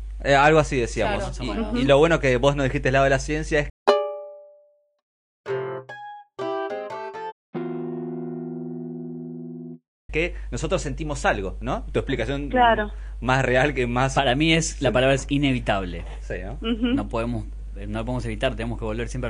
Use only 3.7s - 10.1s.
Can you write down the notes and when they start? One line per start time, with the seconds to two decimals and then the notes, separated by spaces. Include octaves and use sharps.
3.88 G#4 D5
5.46 A2 C3 F3
5.89 G#5
6.39 E4 G4
6.70 G#3 C4
6.90 A3 F#4 G4
7.14 F3 A4
7.55 E3 B3 F4 F#4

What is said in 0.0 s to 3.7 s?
Eh, algo así decíamos. Claro, y, y lo bueno que vos no dijiste del lado de la ciencia es